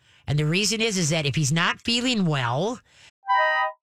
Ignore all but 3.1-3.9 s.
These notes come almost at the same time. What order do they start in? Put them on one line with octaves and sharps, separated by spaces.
G5 B5 A#5 D#5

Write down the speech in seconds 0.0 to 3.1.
And the reason is, is that if he's not feeling well,